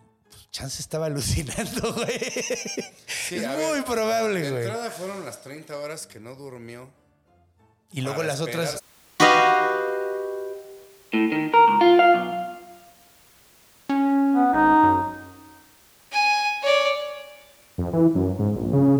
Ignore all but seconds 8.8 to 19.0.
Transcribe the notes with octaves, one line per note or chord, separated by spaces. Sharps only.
F#4 G4 B4 D#5 F5
A2
D#3
A#4
C#2
F4
F5
B1
C#4
B3
G#1 D#4
F#2
G#5
C#5 D5
F2
E3
F#2
G#2
A#1
C#3